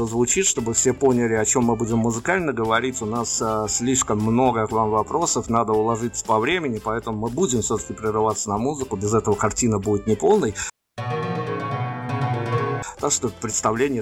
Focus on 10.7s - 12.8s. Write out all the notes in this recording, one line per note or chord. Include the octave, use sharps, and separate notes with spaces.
B2
D#3
F3
D#3
C#3
C#3
B2
C#3
B2
A#2
B2
D#3
C#3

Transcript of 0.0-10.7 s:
зазвучит, чтобы все поняли, о чем мы будем музыкально говорить. У нас э, слишком много к вам вопросов, надо уложиться по времени, поэтому мы будем все-таки прерываться на музыку. Без этого картина будет неполной.